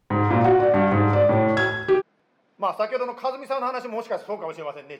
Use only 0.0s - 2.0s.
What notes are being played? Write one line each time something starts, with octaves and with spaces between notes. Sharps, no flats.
G#2
A#2
F#4
D5
G2
G#2
D5
A2
G#6
G4